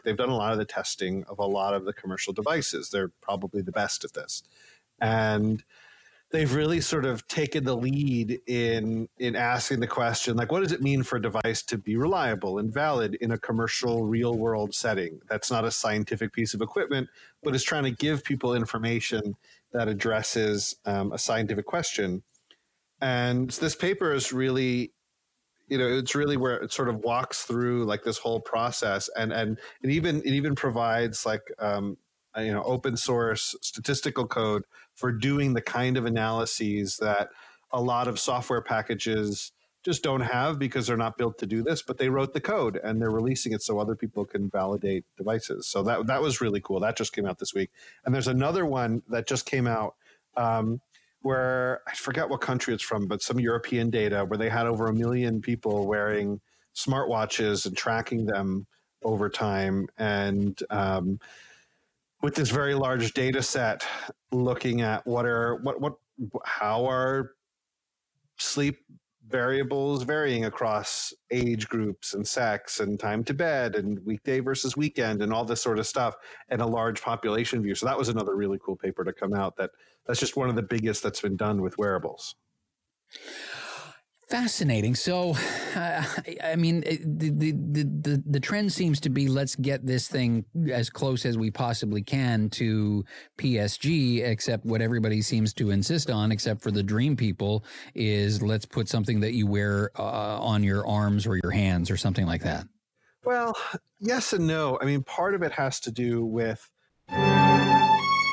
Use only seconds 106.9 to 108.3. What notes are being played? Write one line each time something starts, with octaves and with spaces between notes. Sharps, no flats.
F#2 C#3 G3 B3 A5
C#6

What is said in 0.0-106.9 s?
they've done a lot of the testing of a lot of the commercial devices. They're probably the best at this and they've really sort of taken the lead in in asking the question like what does it mean for a device to be reliable and valid in a commercial real world setting? That's not a scientific piece of equipment but is trying to give people information that addresses um, a scientific question. And this paper is really you know it's really where it sort of walks through like this whole process and and it even it even provides like um, you know open source statistical code for doing the kind of analyses that a lot of software packages just don't have because they're not built to do this but they wrote the code and they're releasing it so other people can validate devices. So that that was really cool. That just came out this week. And there's another one that just came out um, where i forget what country it's from but some european data where they had over a million people wearing smartwatches and tracking them over time. And um, with this very large data set looking at what are what what how are sleep variables varying across age groups and sex and time to bed and weekday versus weekend and all this sort of stuff and a large population view. So that was another really cool paper to come out that that's just one of the biggest that's been done with wearables Fascinating. So, uh, I mean, the, the, the, the trend seems to be let's get this thing as close as we possibly can to PSG, except what everybody seems to insist on, except for the dream people, is let's put something that you wear uh, on your arms or your hands or something like that. Well, yes and no. I mean, part of it has to do with